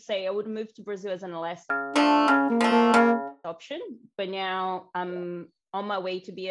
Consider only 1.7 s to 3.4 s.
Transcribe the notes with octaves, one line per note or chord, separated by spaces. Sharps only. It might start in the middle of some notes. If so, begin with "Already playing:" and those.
Already playing: C#3
F3 A3 D4
C#3 C#4
A#3
F3 A3
A#3
C#3 A#3